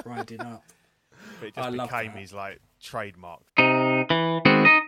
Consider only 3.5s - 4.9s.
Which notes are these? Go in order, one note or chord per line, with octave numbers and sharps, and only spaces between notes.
C3 D#4
E3
D#3 G#3 B3 C4 F#4
D#4 D#5